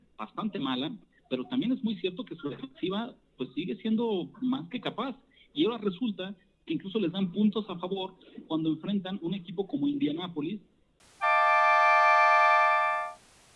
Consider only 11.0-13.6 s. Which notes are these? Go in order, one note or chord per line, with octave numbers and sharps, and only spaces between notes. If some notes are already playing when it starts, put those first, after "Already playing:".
D#5 F5 G5 A5 D6